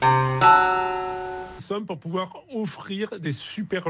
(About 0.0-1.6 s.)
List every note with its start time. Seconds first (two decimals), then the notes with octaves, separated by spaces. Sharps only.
0.02 C3
0.41 F#3 A5 E6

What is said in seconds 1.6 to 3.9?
somme pour pouvoir offrir des super